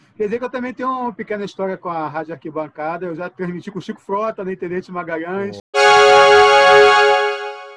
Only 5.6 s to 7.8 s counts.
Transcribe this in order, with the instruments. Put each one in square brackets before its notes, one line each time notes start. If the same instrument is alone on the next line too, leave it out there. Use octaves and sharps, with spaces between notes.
[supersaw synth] G#4 C#5 F#5 G#5 C#6 F6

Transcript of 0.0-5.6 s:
Quer dizer que eu também tenho uma pequena história com a Rádio Arquibancada. Eu já transmiti com o Chico Frota, na Intendente Magalhães.